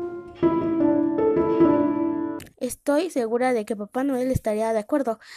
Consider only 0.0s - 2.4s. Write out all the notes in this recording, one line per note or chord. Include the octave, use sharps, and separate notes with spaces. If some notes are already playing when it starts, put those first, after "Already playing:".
Already playing: F4
E4
E4
D4
A4
E4
E4
D4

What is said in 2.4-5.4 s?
Estoy segura de que Papá Noel estaría de acuerdo.